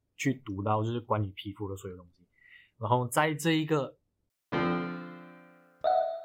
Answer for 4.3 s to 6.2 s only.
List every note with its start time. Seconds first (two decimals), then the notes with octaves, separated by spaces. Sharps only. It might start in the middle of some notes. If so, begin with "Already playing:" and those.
4.52 D3 F3 C4
5.84 D#5 E5 F#5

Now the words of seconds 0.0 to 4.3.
去读到就是关于皮肤的所有东西，然后在这一个